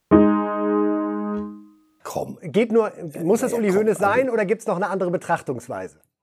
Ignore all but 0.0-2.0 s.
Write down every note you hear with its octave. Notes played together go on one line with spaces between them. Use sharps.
G#3 D#4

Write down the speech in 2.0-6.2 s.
komm. Geht nur, muss es Uli Hoeneß sein also, oder gibt es noch eine andere Betrachtungsweise?